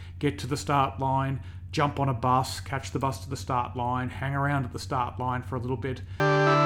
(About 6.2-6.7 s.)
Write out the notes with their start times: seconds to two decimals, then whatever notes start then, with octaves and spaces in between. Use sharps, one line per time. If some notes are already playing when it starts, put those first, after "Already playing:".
Already playing: D3 G4
6.47 E4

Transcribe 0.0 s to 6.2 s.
get to the start line, jump on a bus, catch the bus to the start line, hang around at the start line for a little bit